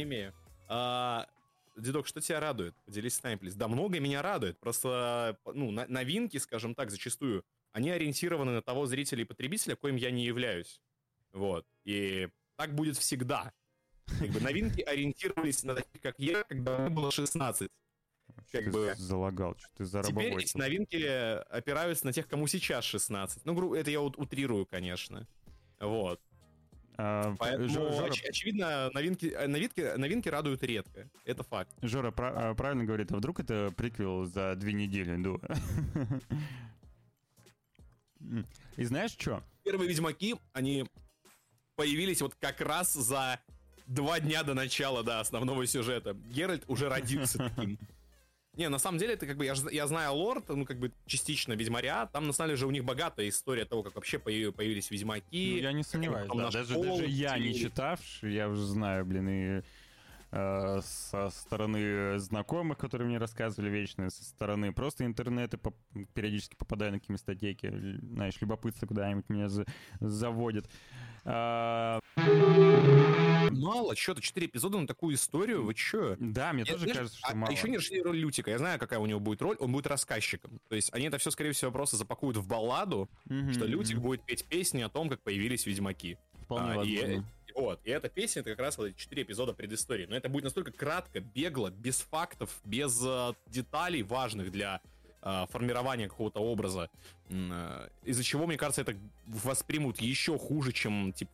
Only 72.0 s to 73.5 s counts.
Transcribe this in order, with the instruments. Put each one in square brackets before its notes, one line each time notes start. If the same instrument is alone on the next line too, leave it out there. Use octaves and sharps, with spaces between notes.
[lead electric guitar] E3
[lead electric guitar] D#3 [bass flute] G#4
[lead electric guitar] E3 [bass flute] G4
[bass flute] G4
[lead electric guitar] C3 [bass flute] G#4
[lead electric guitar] C#3 [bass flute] G#4
[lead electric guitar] D3
D#3
E3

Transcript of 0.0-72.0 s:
имею. А, Дедок, что тебя радует? Поделись с нами, плиз. Да, многое меня радует. Просто, ну, на- новинки, скажем так, зачастую, они ориентированы на того зрителя и потребителя, коим я не являюсь. Вот. И так будет всегда. Как бы новинки ориентировались на таких, как я, когда мне было 16. Как ты бы- залагал, что ты за Теперь эти новинки опираются на тех, кому сейчас 16. Ну, это я вот утрирую, конечно. Вот. А, Поэтому, Жо- Жора, оч- очевидно, новинки, э, новинки, новинки радуют редко. Это факт. Жора пра- правильно говорит, а вдруг это приквел за две недели до? И знаешь что? Первые Ведьмаки, они появились вот как раз за два дня до начала, да, основного сюжета. Геральт уже родился таким. Не, на самом деле, это как бы, я, я знаю лор, ну, как бы, частично Ведьмаря, там, на самом деле, же у них богатая история того, как вообще появ- появились Ведьмаки. Ну, я не сомневаюсь, да. Даже, даже я не читавший, я уже знаю, блин, и э, со стороны знакомых, которые мне рассказывали вечно, со стороны просто интернета поп- периодически попадаю на какие-нибудь статейки, знаешь, любопытство куда-нибудь меня за- заводит. А,